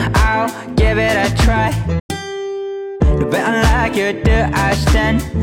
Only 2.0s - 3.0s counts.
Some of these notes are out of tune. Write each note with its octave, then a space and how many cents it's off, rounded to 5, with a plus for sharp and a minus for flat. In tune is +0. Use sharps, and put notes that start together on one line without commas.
G4 +10